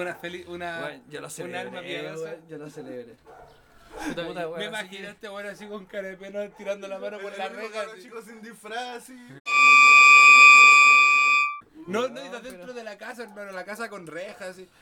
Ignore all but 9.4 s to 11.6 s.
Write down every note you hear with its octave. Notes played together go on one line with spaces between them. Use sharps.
D6 D#7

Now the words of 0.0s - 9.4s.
Una feliz, una. Weón, yo lo un celebré, alma piadosa. yo lo celebré. Puta, Puta, weón, Me este weón así con cara de pena tirando la mano por la reja. cabro así. chico sin disfraz, así.